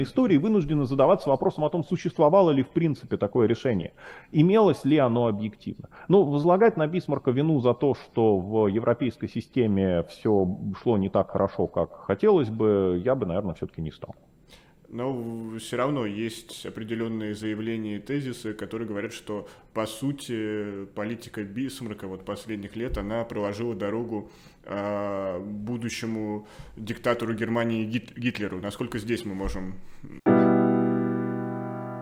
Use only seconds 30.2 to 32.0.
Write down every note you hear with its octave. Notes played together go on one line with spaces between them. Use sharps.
B2 G3 B3 E4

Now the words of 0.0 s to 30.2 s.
истории, вынуждены задаваться вопросом о том, существовало ли в принципе такое решение, имелось ли оно объективно. Ну, возлагать на Бисмарка вину за то, что в европейской системе все шло не так хорошо, как хотелось бы, я бы, наверное, все-таки не стал. Но все равно есть определенные заявления и тезисы, которые говорят, что по сути политика Бисмарка вот последних лет, она проложила дорогу э, будущему диктатору Германии Гит Гитлеру. Насколько здесь мы можем